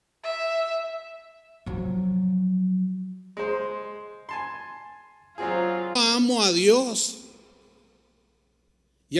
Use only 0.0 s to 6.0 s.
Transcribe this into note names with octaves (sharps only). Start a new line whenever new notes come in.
E5
F3 F#3
G#3 C5
G#5 A5 C6
F#3 C4 F4 G#4